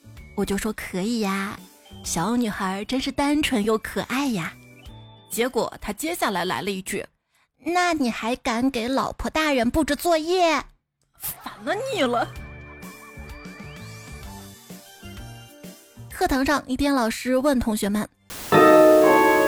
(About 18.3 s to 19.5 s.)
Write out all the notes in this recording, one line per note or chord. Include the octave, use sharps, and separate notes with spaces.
A#3 D#4 F#4 A4 D#5
E4 C#5 A5 C6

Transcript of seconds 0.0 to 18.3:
我就说可以呀。小女孩真是单纯又可爱呀。结果她接下来来了一句：“那你还敢给老婆大人布置作业？烦了你了。”课堂上，一天老师问同学们